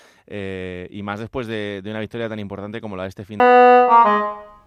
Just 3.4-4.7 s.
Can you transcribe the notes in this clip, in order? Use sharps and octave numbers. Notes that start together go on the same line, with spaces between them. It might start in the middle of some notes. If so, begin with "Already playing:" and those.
Already playing: B3
A#3
G#3